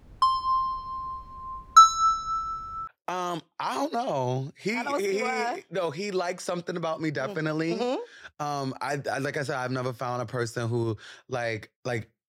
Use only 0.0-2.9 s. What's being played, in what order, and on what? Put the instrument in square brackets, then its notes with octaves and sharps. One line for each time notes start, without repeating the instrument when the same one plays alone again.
[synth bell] C6
E6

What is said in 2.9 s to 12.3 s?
Um, I don't know. He, don't he no, he likes something about me definitely. Mhm. Um, I, I like I said, I've never found a person who like like